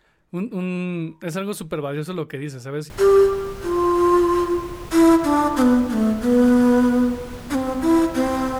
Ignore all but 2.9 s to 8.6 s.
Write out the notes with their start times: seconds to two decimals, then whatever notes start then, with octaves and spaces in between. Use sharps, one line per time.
2.99 G4
3.63 F4
4.92 E4
5.25 D4
5.57 C4
5.62 B3
5.89 B3
5.93 A3
6.22 B3
7.51 D4
7.55 C4
7.82 E4
8.15 C4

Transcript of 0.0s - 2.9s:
un, un, es algo súper valioso lo que dices, ¿sabes?